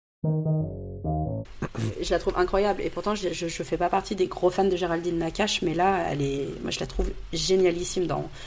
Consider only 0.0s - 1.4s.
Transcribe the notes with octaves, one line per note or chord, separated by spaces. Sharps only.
D#3
D#3
F#1
D#2
A1